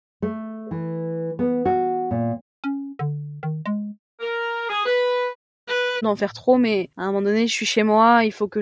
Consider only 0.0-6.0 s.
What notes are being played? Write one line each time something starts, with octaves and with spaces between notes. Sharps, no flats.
A3
E3
B3
F#4
A#2
C#4
D3
D#3
G#3
A#4
G#4
B4
B4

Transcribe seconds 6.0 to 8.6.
d'en faire trop mais à un moment donné je suis chez moi, il faut que